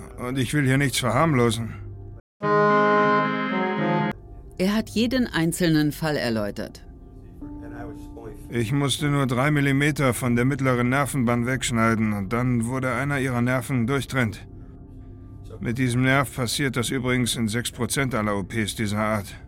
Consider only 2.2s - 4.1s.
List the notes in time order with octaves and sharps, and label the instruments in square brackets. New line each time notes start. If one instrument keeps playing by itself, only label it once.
[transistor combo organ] D#3 [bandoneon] G#3
[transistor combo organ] C4
C4
G#3
[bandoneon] F#3 [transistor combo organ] G#3
[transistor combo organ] D#3 [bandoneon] F3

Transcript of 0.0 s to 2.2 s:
Und ich will hier nichts verharmlosen.